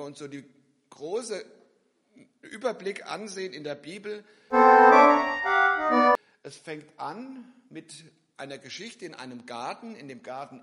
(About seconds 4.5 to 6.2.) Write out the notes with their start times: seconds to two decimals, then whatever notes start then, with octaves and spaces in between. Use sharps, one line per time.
4.52 B3 C4 A4 C5
4.91 D4 C#5 E5 D6
5.09 A#5
5.45 G4 F5 F#5
5.78 D#4
5.91 B3 D5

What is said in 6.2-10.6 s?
es fängt an mit einer Geschichte in einem Garten, in dem Garten